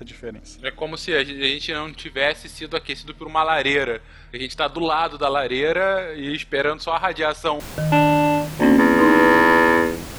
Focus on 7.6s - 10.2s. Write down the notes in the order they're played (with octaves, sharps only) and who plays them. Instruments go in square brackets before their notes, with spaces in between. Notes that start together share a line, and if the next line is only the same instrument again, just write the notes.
[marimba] D#3
[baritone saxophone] D4
[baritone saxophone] D2 [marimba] A#3 C4 C#4
[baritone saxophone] E2
[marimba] D#4 B4 C6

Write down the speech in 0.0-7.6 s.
diferença. É como se a gente não tivesse sido aquecido por uma lareira. A gente tá do lado da lareira e esperando só a radiação,